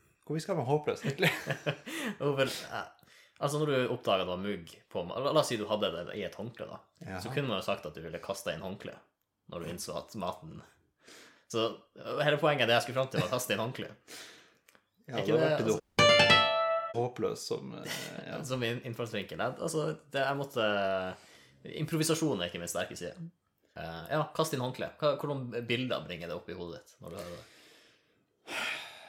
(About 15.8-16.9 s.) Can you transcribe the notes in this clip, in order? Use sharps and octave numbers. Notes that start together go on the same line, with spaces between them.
D5
F5
A5
E5